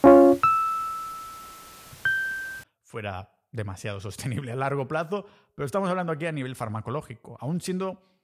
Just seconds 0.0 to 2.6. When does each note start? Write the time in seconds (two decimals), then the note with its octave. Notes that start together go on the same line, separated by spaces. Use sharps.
0.04 C#4 F4 C#5
0.43 E6
2.05 G6